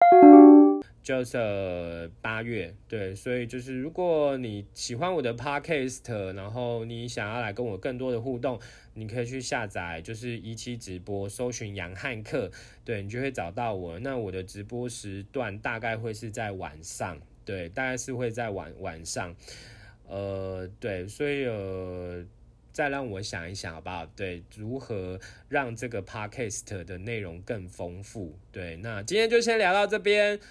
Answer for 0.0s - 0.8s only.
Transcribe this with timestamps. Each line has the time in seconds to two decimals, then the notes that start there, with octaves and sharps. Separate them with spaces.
0.02 F5
0.12 F#4
0.22 D4
0.33 G4